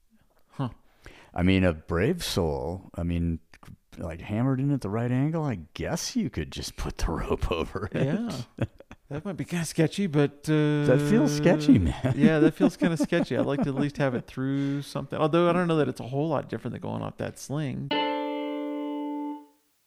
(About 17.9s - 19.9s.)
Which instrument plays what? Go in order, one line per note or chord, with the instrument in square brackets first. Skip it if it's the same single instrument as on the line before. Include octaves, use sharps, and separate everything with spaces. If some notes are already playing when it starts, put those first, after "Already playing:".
[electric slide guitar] D4 A4 C5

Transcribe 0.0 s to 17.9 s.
Huh. I mean, a brave soul. I mean, like hammered in at the right angle. I guess you could just put the rope over it. Yeah. That might be kind of sketchy, but uh, That feels sketchy, man. yeah, that feels kind of sketchy. I'd like to at least have it through something. Although I don't know that it's a whole lot different than going off that sling,